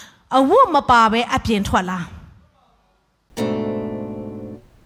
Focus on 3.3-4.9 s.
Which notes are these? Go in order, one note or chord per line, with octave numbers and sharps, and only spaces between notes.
G#2 B2 A3 C4 D4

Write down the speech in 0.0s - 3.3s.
အဝတ်မပါဘဲအပြင်ထွက်လာ